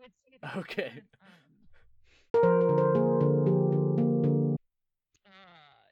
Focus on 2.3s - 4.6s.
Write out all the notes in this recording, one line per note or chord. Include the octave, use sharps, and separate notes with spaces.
A#4
F3 C5
C5
D3
C5
A#3 G#4
D3
F3 G4
D3
A#3
D3